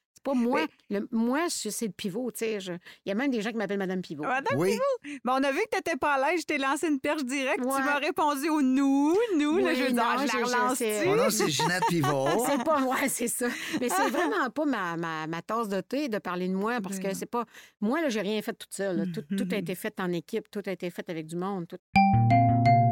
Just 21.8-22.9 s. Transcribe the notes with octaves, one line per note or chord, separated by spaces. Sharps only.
G3 G5
A#2
C4 F5
A#2
C3 F5